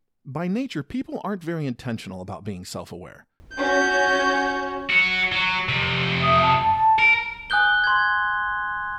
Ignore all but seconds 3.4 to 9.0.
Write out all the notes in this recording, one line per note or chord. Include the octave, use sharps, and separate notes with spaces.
C#4 F#4 G6
F#4 C#5
F#3 F#4
F2 C3
E5 D#6
A5
A#4
G#5 D#6 F#6 G6 G7
C6 G#6